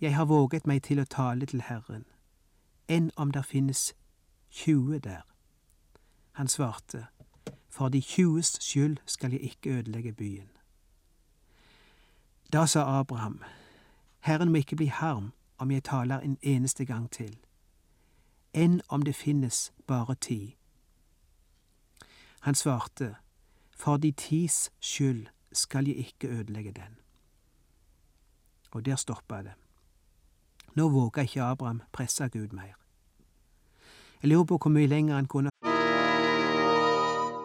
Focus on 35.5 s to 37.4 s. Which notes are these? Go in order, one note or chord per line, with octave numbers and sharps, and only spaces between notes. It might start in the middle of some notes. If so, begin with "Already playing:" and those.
D#2 A#2 E4 A#4 D#5
B5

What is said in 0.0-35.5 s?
jeg har våget meg til å tale til Herren, enn om der finnes 20 der. Han svarte, For de tjues skyld skal jeg ikke ødelegge byen. Da sa Abraham, Herren må ikke bli harm om jeg taler en eneste gang til, enn om det finnes bare ti. Han svarte, For de tis skyld skal jeg ikke ødelegge den. Og der stoppa det. Nå våga ikke Abraham presse Gud mer. Jeg lurer på hvor mye lenger han kunne